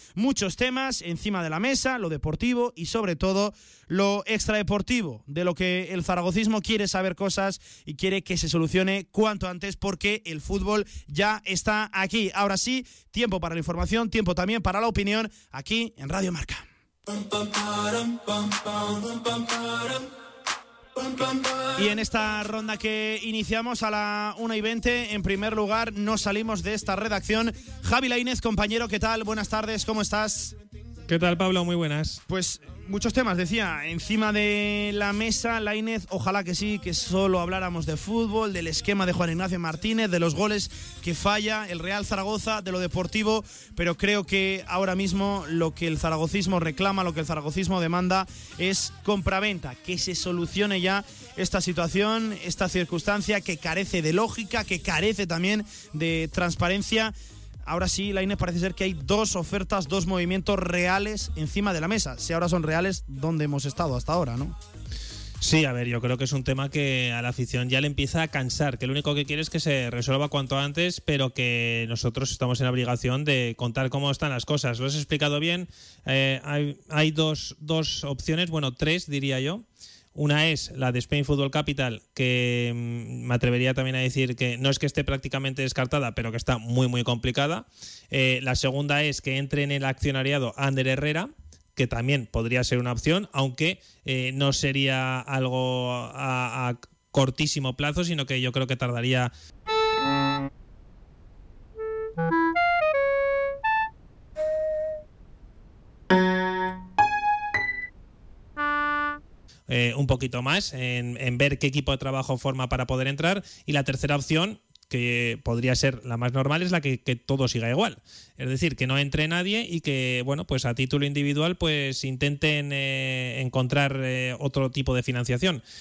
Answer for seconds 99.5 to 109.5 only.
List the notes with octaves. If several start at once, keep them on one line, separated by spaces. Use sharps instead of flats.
A4 A5 E6
C#3
A4
E3
E4
F5
D#5
C#5
A5
D#5
F#3
G#5
B6
D4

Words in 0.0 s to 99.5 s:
muchos temas encima de la mesa, lo deportivo y sobre todo lo extradeportivo, de lo que el zaragocismo quiere saber cosas y quiere que se solucione cuanto antes porque el fútbol ya está aquí. Ahora sí, tiempo para la información, tiempo también para la opinión aquí en Radio Marca. Y en esta ronda que iniciamos a la 1 y 20, en primer lugar, nos salimos de esta redacción. Javi Lainez, compañero, ¿qué tal? Buenas tardes, ¿cómo estás? ¿Qué tal, Pablo? Muy buenas. Pues muchos temas, decía, encima de la mesa, Lainez, ojalá que sí, que solo habláramos de fútbol, del esquema de Juan Ignacio Martínez, de los goles que falla el Real Zaragoza, de lo deportivo, pero creo que ahora mismo lo que el zaragocismo reclama, lo que el zaragocismo demanda es compraventa, que se solucione ya esta situación, esta circunstancia que carece de lógica, que carece también de transparencia ahora sí, la parece ser que hay dos ofertas, dos movimientos reales encima de la mesa. Si ahora son reales, ¿dónde hemos estado hasta ahora, no? Sí, a ver, yo creo que es un tema que a la afición ya le empieza a cansar, que lo único que quiere es que se resuelva cuanto antes, pero que nosotros estamos en la obligación de contar cómo están las cosas. Lo has explicado bien, eh, hay, hay dos, dos opciones, bueno, tres diría yo. Una es la de Spain Football Capital, que mm, me atrevería también a decir que no es que esté prácticamente descartada, pero que está muy, muy complicada. Eh, la segunda es que entre en el accionariado Ander Herrera, que también podría ser una opción, aunque eh, no sería algo a, cortísimo plazo, sino que yo creo que tardaría